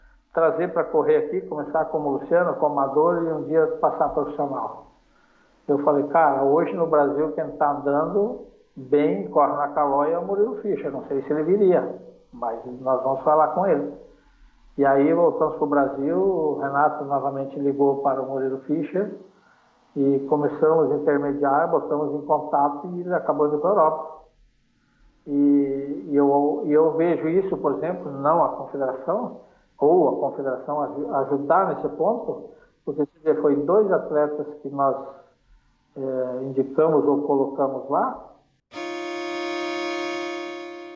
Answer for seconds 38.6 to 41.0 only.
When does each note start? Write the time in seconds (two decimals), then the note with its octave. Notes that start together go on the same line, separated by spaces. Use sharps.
38.72 D#4 F4 C#5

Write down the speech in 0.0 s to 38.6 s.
trazer para correr aqui, começar como Luciano, como amador e um dia passar profissional. Eu falei, cara, hoje no Brasil quem está andando bem, corre na calóia é o Murilo Fischer, não sei se ele viria mas nós vamos falar com ele. E aí voltamos para o Brasil, o Renato novamente ligou para o Murilo Fischer e começamos a intermediar, botamos em contato e acabou indo para a Europa. E, e, eu, eu vejo isso, por exemplo, não a confederação, ou a confederação ajudar nesse ponto, porque foi dois atletas que nós é, indicamos ou colocamos lá,